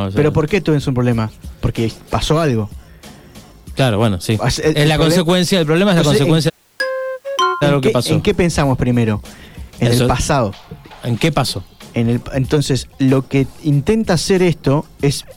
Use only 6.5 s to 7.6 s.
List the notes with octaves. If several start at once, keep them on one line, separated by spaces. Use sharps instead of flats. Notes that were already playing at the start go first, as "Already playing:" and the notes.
C5 G#6
C#5
F#4 C6 F6